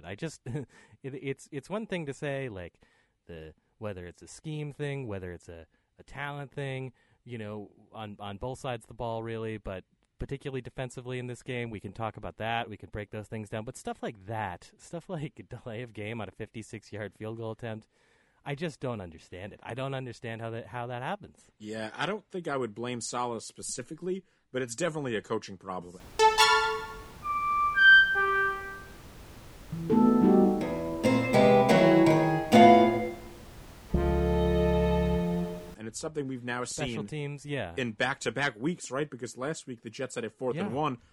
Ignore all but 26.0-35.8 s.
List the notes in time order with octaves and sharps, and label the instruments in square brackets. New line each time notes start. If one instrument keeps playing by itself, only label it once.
[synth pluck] A4
A5 B5 C#6 F6 A6
[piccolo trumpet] D6
G6
G4
[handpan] E3
A3 B3 D#4 F#4 A4
G3 D#4 F#4 G4
[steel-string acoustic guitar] E2
A#2 C4 C5
E2 C3 G#3 G4 B4
D#3 E3 F#3 E4 F#4 G#4
D#3 G#4
A2 B3 F4 G#4 D5 F5
[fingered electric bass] C#2 [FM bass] F3 [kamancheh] A4 D#5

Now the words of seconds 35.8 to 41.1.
and it's something we've now Special seen teams, yeah. in back-to-back weeks, right? Because last week the Jets had a fourth and one.